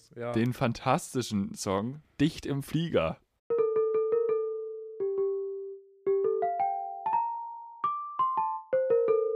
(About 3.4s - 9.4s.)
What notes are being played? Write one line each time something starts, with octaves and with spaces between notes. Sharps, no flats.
A#4
A4
A4
A4
A#4
A4
G4
G4
G4
A4
F5
G5
A5
A#5
D6
C6
A5
C5
A#4
A4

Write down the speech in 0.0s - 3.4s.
ja. den fantastischen Song Dicht im Flieger.